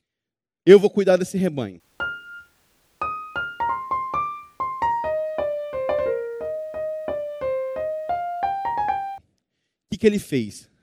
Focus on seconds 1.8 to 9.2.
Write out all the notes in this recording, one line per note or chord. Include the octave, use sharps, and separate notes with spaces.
F6
D#6
F6
A#5
C6
C6
D6
C6
A#5
D#5
D5
C5
D5
C5
A#4
D#5
D#5
D5
C5
D#5
F5
G5
A#5
G#5
G5